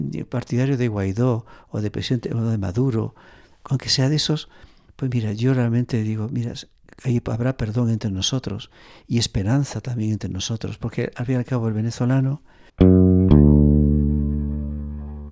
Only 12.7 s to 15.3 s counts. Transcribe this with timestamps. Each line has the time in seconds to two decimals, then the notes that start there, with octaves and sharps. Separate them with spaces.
12.81 F#2
13.31 D2